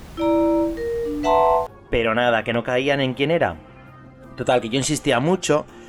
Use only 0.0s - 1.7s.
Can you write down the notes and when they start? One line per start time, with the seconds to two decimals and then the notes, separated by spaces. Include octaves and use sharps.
0.17 E4 D5 A#5
0.77 A#4
1.05 D4
1.23 B4 E5 F#5 A5 A#5 C6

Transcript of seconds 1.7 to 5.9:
Pero nada, que no caían en quién era. Total, que yo insistía mucho